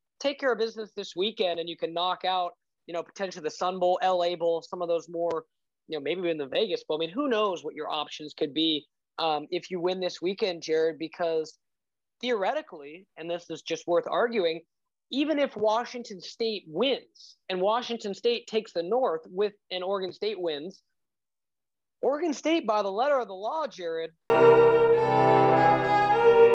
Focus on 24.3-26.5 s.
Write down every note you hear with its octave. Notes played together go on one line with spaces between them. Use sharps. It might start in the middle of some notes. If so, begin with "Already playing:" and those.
Already playing: C3 E3 G3 A#4
C3 E3 G3 A4
G#4
G#4
B2 G3 A#4